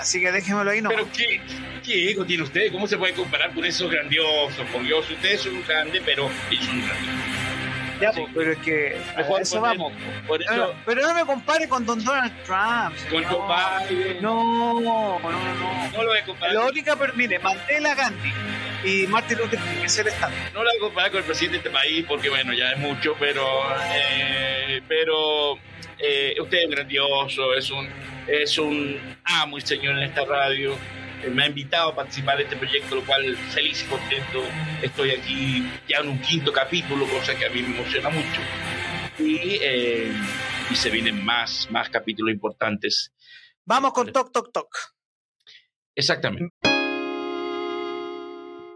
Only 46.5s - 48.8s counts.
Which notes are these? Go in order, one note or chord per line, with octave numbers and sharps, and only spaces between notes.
C#4 D#4 F4 G#4 G#5